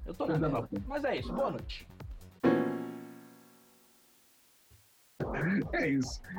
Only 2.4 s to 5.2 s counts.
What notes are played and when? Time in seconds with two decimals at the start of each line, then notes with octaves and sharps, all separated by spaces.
2.43 B2 E3 F3 A#3 C#4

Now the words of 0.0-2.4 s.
Eu tô na merda. Mas é isso, boa noite.